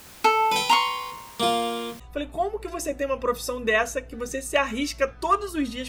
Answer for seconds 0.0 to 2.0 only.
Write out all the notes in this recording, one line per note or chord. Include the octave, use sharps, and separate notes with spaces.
A4
B4 G5
A#5 C6 C#6
A#3 F4